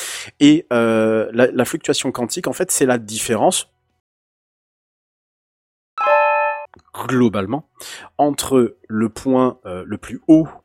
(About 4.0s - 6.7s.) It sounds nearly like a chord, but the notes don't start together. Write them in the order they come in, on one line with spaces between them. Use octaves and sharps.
E6 G#5 C6 D5 A5